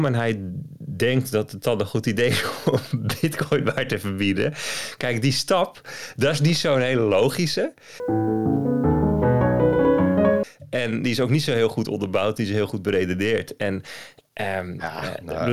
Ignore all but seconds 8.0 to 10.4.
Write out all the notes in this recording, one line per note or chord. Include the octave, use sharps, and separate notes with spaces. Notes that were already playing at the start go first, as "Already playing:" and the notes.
Already playing: B4
A2
A3
C#3
B3
D#2 A4
G#3
B2 B4
B1 C#5
D#3 B4
B4
C#4
B4
F#2 C#5
G#3 D#5
C#5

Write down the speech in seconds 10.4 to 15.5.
En die is ook niet zo heel goed onderbouwd, die is heel goed beredeneerd. En Ehm, Ja, eh, nou.